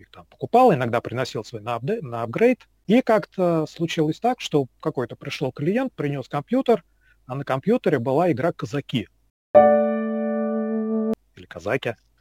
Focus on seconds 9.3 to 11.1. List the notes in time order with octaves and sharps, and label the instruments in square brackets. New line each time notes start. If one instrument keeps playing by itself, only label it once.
[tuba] A3 [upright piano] D5 F#5